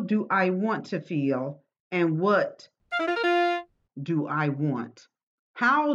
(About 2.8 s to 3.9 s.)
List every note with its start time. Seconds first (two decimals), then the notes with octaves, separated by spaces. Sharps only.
2.92 F5
3.00 E4
3.08 F4
3.16 A#4
3.24 F4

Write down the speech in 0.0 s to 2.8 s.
do I want to feel and what